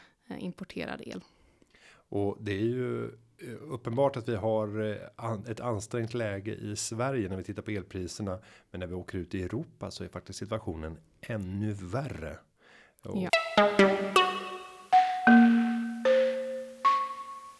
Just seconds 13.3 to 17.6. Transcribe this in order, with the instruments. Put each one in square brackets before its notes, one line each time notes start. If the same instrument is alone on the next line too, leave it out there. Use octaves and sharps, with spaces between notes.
[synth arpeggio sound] E5
G#3
G3
F#4
[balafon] F#5
A#3
C5
C#6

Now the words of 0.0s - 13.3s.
eh, importerad el. Och det är ju uppenbart att vi har ett ansträngt läge i Sverige när vi tittar på elpriserna. Men när vi åker ut i Europa så är faktiskt situationen ännu värre. Ja.